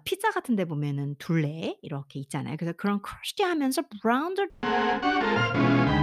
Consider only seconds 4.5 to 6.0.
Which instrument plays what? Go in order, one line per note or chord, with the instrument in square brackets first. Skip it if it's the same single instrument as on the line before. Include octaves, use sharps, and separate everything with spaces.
[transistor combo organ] A3 A#3 C4 G#4 F#5
D4 F#4 G4 F#5 C#6
G#3 C4 F4 A4 A#4
A#2 C5 F5 F6
B2 E3 G#3 C#4 F4
D2 D#3 G#3 G5 B5